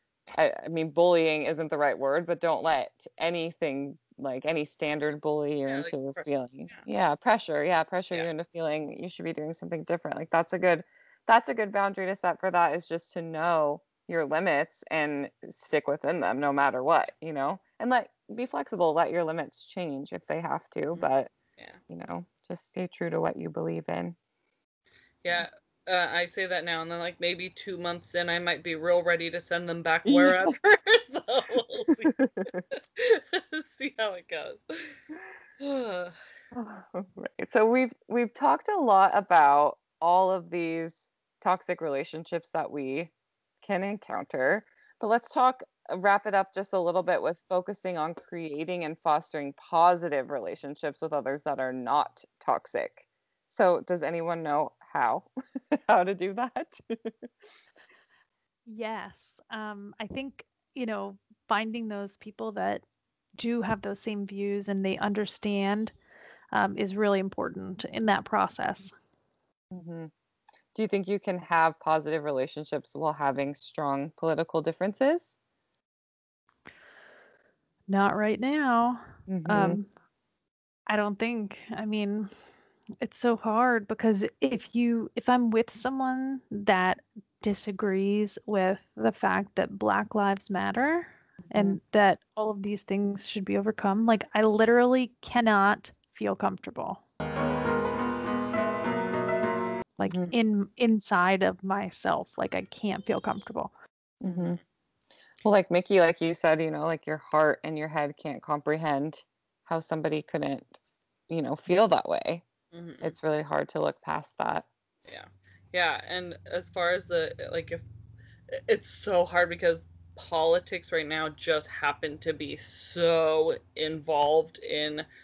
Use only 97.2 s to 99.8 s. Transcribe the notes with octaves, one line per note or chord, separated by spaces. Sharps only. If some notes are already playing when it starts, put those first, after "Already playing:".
Already playing: D#2 D#3 G#3 B3
D#2 D#3 G#3 B3 C#5
B4
A#2 G#3 B3 A#4
B4
A#2 G#3 B3
A#2 G#3 B3
A#2 G#3 B3 E5
B2 F#3 A#3
B2 F#3 A#3 D#5
E5
A#2 F#3 A#3